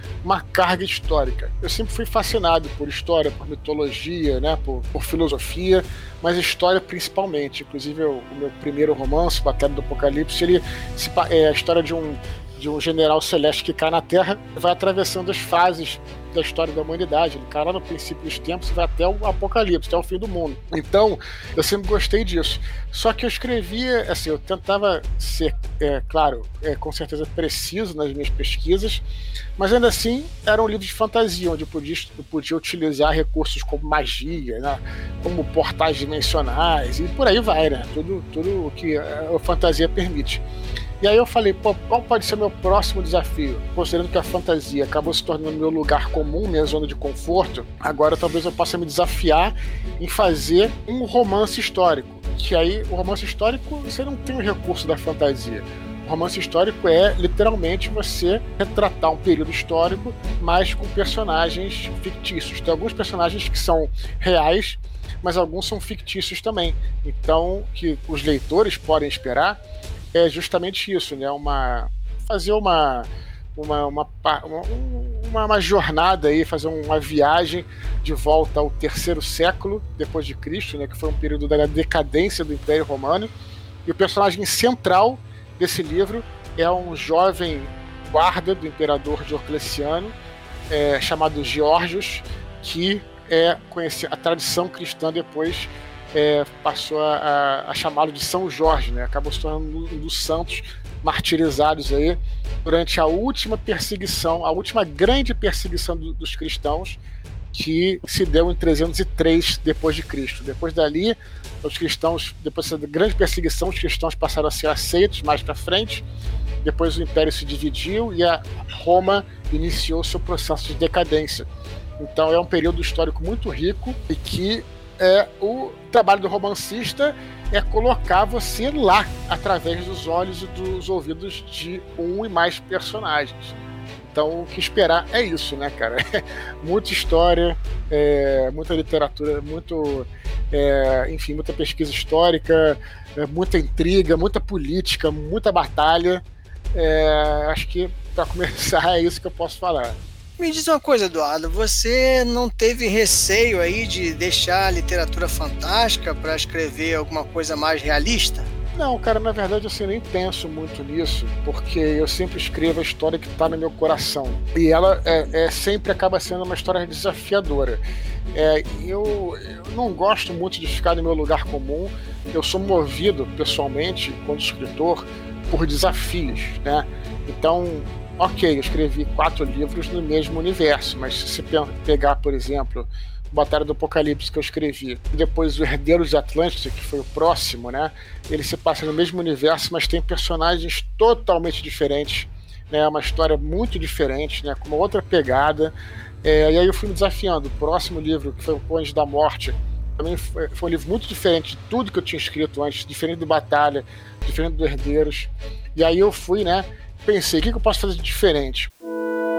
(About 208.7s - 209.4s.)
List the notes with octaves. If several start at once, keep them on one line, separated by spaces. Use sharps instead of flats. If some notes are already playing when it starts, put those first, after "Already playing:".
A3 E4 B4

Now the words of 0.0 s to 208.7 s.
uma carga histórica. Eu sempre fui fascinado por história, por mitologia, né, por, por filosofia, mas história principalmente. Inclusive, o, o meu primeiro romance, Batalha do Apocalipse, ele se, é a história de um, de um general celeste que cai na Terra vai atravessando as fases da história da humanidade. Ele cai lá no princípio dos tempos e vai até o apocalipse, até o fim do mundo. Então, eu sempre gostei disso. Só que eu escrevia, assim, eu tentava ser, é, claro, é, com certeza preciso nas minhas pesquisas, mas ainda assim eram livros de fantasia, onde eu podia, eu podia utilizar recursos como magia, né, como portais dimensionais e por aí vai, né? Tudo, tudo o que a fantasia permite. E aí eu falei, pô, qual pode ser meu próximo desafio? Considerando que a fantasia acabou se tornando meu lugar comum, minha zona de conforto, agora talvez eu possa me desafiar em fazer um romance histórico. Que aí o romance histórico você não tem o recurso da fantasia. O romance histórico é literalmente você retratar um período histórico, mas com personagens fictícios. Tem alguns personagens que são reais, mas alguns são fictícios também. Então, que os leitores podem esperar é justamente isso, né? Uma fazer uma uma, uma, uma, uma, jornada aí, fazer uma viagem de volta ao terceiro século depois de Cristo, né, que foi um período da decadência do Império Romano. E o personagem central desse livro é um jovem guarda do imperador Diocleciano, é, chamado Georgios, que é conhecer a tradição cristã depois é, passou a, a chamá-lo de São Jorge, né? Acabou se tornando um dos santos martirizados aí durante a última perseguição, a última grande perseguição do, dos cristãos que se deu em 303 depois de Cristo. Depois dali, os cristãos, depois dessa grande perseguição, os cristãos passaram a ser aceitos mais para frente. Depois o império se dividiu e a Roma iniciou seu processo de decadência. Então é um período histórico muito rico e que é, o trabalho do romancista é colocar você lá, através dos olhos e dos ouvidos de um e mais personagens. Então, o que esperar é isso, né, cara? muita história, é, muita literatura, muito, é, enfim, muita pesquisa histórica, é, muita intriga, muita política, muita batalha. É, acho que, para começar, é isso que eu posso falar. Me diz uma coisa, Eduardo, você não teve receio aí de deixar a literatura fantástica para escrever alguma coisa mais realista? Não, cara, na verdade assim, nem penso muito nisso, porque eu sempre escrevo a história que está no meu coração. E ela é, é, sempre acaba sendo uma história desafiadora. É, eu, eu não gosto muito de ficar no meu lugar comum, eu sou movido pessoalmente, como escritor, por desafios, né? Então, ok, eu escrevi quatro livros no mesmo universo, mas se pegar, por exemplo, Batalha do Apocalipse que eu escrevi, e depois o Herdeiros de Atlântida, que foi o próximo, né? Ele se passa no mesmo universo, mas tem personagens totalmente diferentes, né? Uma história muito diferente, né? Com uma outra pegada. É, e aí eu fui me desafiando. O próximo livro, que foi o Anjo da Morte, também foi, foi, um livro muito diferente de tudo que eu tinha escrito antes, diferente do Batalha, diferente do Herdeiros. E aí eu fui, né? Pensei, o que, que eu posso fazer de diferente?